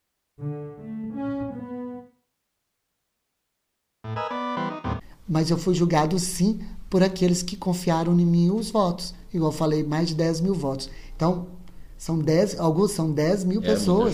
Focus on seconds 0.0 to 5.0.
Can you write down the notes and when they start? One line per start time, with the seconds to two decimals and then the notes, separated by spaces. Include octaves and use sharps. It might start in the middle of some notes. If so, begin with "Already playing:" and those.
0.41 D3
0.79 A3
1.14 C#4
1.53 B3
4.04 A2
4.16 A#4 B4 D#5 G#5 E6
4.31 B3 D5 B5
4.57 E3 G3 B3 B4 C5
4.70 D#4
4.84 D#2 A2 G3 B3 C4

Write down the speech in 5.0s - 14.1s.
mas eu fui julgado sim por aqueles que confiaram em mim os votos. Igual eu falei, mais de 10 mil votos. Então, são 10, alguns são 10 mil É, pessoas.